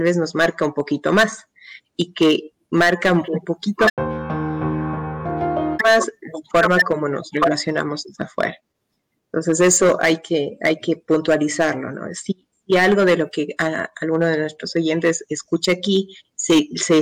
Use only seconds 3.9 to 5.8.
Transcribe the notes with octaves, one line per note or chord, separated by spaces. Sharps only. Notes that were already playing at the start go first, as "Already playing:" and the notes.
D#2 C5
D#3
D#2
D#3
D#3 F4
F4
D#4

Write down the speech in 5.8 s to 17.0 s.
más la forma como nos relacionamos afuera. Entonces eso hay que, hay que puntualizarlo, ¿no? Si, algo de lo que alguno de nuestros oyentes escucha aquí se, se